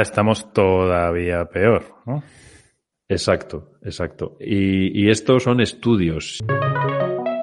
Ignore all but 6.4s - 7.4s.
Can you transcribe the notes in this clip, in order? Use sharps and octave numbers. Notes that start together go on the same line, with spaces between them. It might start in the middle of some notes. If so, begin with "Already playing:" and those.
Already playing: A2
C#3 C#5
D#5
C#3
B4
D#5
C#3 C#5
F#3 D#5
B3
E5